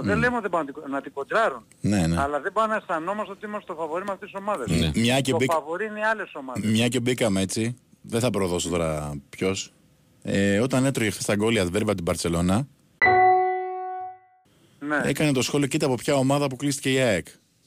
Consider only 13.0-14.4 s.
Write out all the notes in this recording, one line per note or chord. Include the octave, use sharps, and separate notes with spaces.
F#4 B6